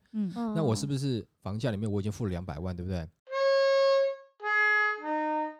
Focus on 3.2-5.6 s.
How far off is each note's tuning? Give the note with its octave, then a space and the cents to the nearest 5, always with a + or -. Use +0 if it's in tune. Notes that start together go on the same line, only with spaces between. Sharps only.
C#5 -30
G#4 +25
D#4 -25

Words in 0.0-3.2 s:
嗯嗯，那我是不是房价里面我已经付了两百万，对不对？